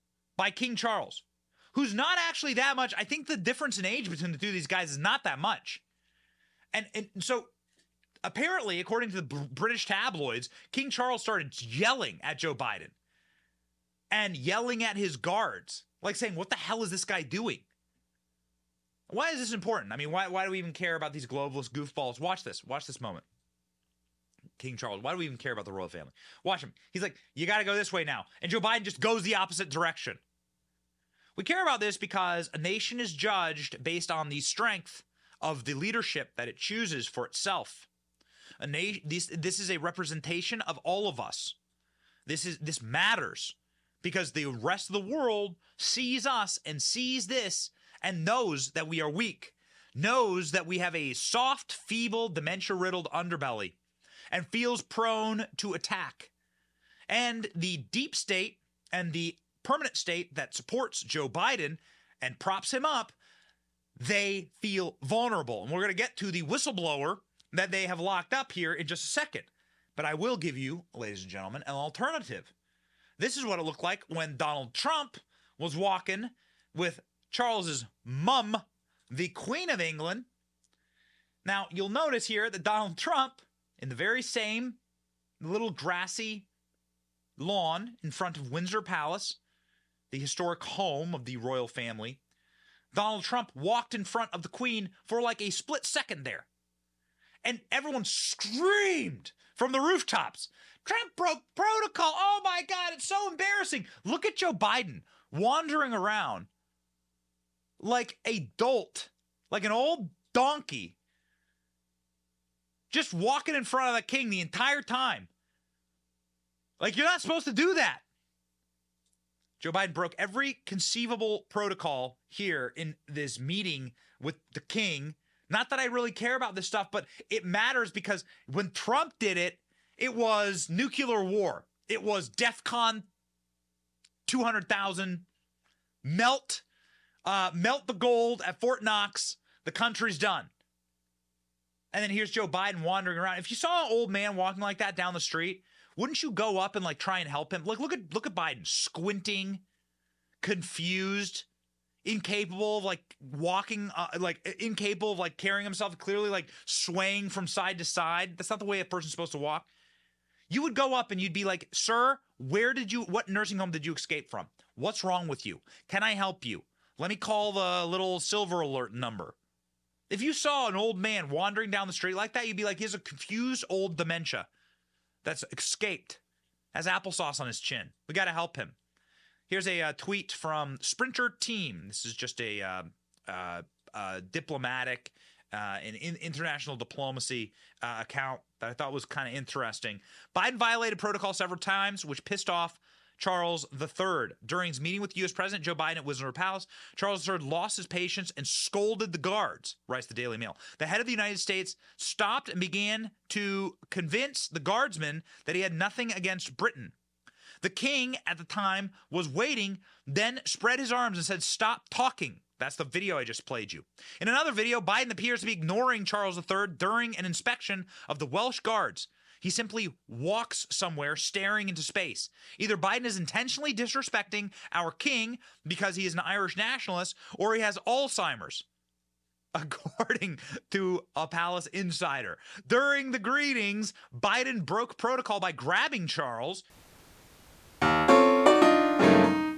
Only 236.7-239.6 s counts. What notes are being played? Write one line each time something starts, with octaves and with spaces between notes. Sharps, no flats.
D#2
C4 C#4 F4 A4 C#5 F5
D#4 F#4 D5
D4 D#4 F4 D#5
G2 C#3 F#3 A3 A#3 D#4
D#4